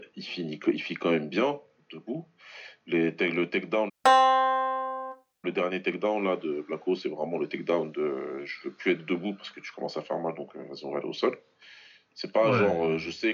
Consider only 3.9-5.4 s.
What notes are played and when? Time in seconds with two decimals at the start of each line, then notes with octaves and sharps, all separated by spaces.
4.05 C4